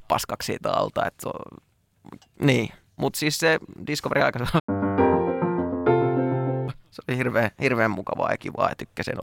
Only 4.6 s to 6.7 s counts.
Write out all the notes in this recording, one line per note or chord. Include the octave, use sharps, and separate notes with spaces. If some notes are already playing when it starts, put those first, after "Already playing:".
G2
G2
F2 G4 A#4
F3
C4
F3
F2
F2
C3 F4 A4
C3
C4
C3
C4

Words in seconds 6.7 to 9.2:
se oli hirveän, hirveän mukavaa ja kivaa ja tykkäsin